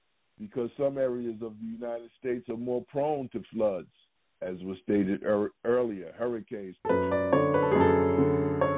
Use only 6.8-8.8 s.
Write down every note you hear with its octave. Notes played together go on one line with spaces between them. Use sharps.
A4
F#2 B4
D5
D3 C#5
B4
A4
G#4
F#2 A4
D3
C#5